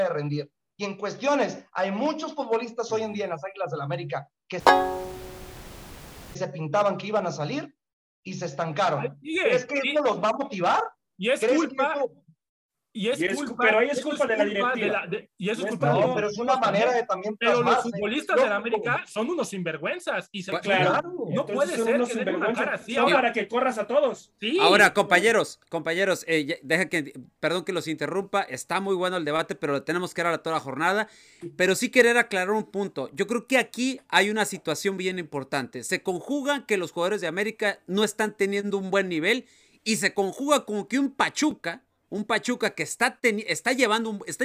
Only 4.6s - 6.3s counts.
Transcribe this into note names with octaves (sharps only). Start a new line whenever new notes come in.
F#3 C#4 G#4